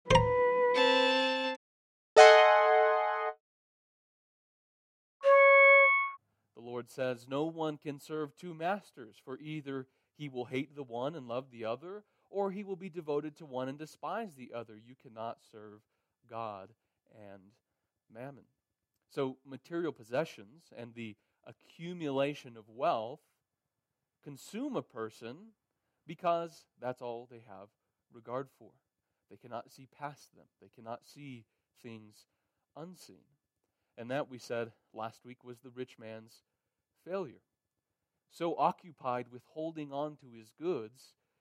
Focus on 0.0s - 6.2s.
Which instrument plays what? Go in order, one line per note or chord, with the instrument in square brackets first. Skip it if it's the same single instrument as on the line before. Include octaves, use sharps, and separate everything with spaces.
[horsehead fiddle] B4 [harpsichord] C5 A#5
[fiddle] C4 A5
[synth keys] A4 D#5 F#5 G#5 C6
[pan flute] C#5 [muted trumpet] C#6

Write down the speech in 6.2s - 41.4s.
The Lord says, No one can serve two masters, for either he will hate the one and love the other, or he will be devoted to one and despise the other. You cannot serve God and mammon. So, material possessions and the accumulation of wealth consume a person because that's all they have regard for. They cannot see past them, they cannot see things unseen. And that, we said last week, was the rich man's failure. So occupied with holding on to his goods